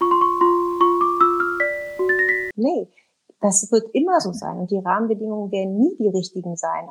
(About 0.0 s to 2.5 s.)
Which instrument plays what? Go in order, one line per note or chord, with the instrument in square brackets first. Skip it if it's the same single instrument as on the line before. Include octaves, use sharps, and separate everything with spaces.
[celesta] F4 C#6
C6
C#6
F4 C6
F4 C#6
D6
F4 E6
F6
D5 B6
F#4
A6
A#6
B6